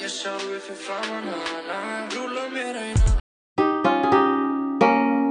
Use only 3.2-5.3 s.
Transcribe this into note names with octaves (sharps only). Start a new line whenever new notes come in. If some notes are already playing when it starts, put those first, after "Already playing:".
D#4 G4
C#4 F4
G#4
D#4 G4
A#3 C#4